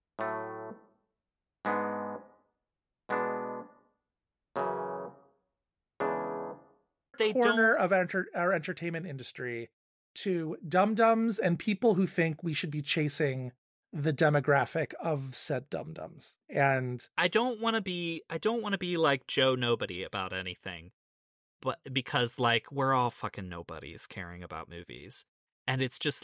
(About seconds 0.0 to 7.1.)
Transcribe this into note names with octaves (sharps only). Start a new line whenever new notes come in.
A2 F#3 A3
G#2 G#3 B3 D4
B2 G#3 B3 D4
F#2 C#3 E3
E2 C#3 G#3 D4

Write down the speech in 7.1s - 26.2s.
they corner of enter- our entertainment industry to dum dums and people who think we should be chasing the demographic of said dum dums. And I don't want to be I don't want to be like Joe Nobody about anything. But because like we're all fucking nobodies caring about movies. And it's just